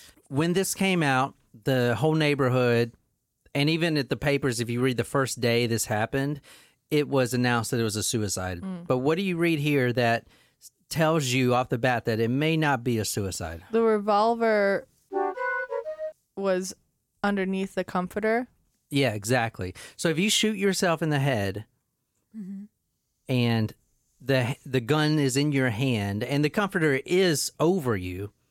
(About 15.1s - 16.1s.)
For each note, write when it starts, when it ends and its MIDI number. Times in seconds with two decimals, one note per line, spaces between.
15.12 15.29 62
15.12 15.29 66
15.12 15.29 67
15.35 15.62 71
15.35 15.62 72
15.35 15.62 83
15.35 15.62 90
15.68 15.78 70
15.68 15.78 71
15.68 15.78 73
15.84 16.07 75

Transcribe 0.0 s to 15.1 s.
When this came out, the whole neighborhood, and even at the papers, if you read the first day this happened, it was announced that it was a suicide. Mm. But what do you read here that tells you off the bat that it may not be a suicide? The revolver